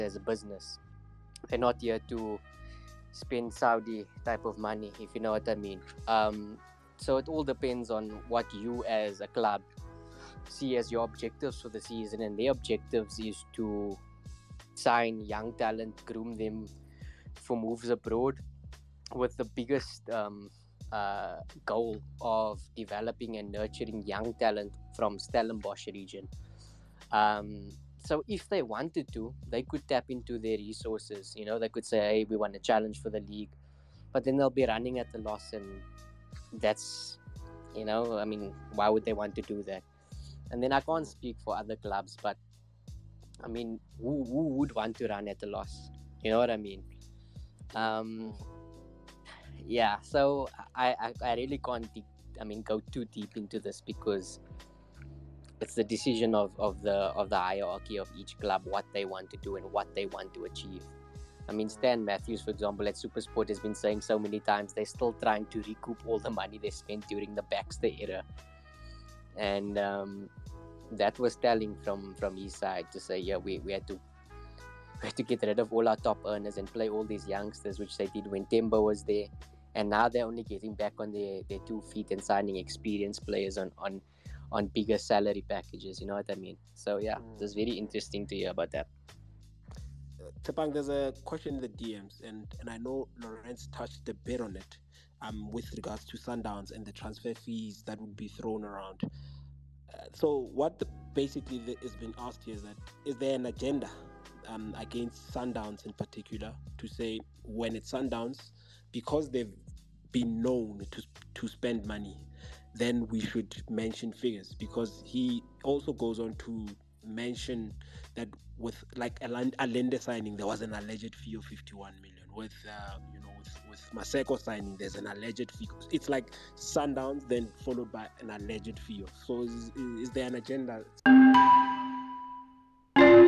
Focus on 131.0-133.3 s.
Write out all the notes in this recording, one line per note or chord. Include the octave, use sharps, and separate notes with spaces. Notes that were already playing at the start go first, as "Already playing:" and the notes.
C4
B5
C#4 F4 D5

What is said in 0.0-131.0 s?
as a business. They're not here to spend Saudi type of money, if you know what I mean. Um, so it all depends on what you as a club see as your objectives for the season, and their objectives is to sign young talent, groom them for moves abroad, with the biggest um, uh, goal of developing and nurturing young talent from Stellenbosch region. Um, so if they wanted to, they could tap into their resources. You know, they could say, "Hey, we want a challenge for the league," but then they'll be running at the loss, and that's, you know, I mean, why would they want to do that? And then I can't speak for other clubs, but I mean, who, who would want to run at a loss? You know what I mean? Um, yeah, so I, I, I really can't, deep, I mean, go too deep into this because it's the decision of, of the of the hierarchy of each club what they want to do and what they want to achieve. I mean, Stan Matthews, for example, at Supersport has been saying so many times they're still trying to recoup all the money they spent during the Baxter era, and um, that was telling from from his side to say, yeah, we, we had to we had to get rid of all our top earners and play all these youngsters, which they did when Tembo was there, and now they're only getting back on their, their two feet and signing experienced players on on on bigger salary packages. You know what I mean? So yeah, mm. it's very interesting to hear about that. Tsepang, there's a question in the DMs, and, and I know Lawrence touched a bit on it um, with regards to Sundowns and the transfer fees that would be thrown around. Uh, so, what the, basically the, is being asked here is that is there an agenda um, against Sundowns in particular to say when it's Sundowns, because they've been known to, to spend money, then we should mention figures because he also goes on to mention that with like a, a lender signing, there was an alleged fee of 51 million. With uh, you know, with, with Maseko signing, there's an alleged fee. It's like Sundowns, then followed by an alleged fee. So is, is there an agenda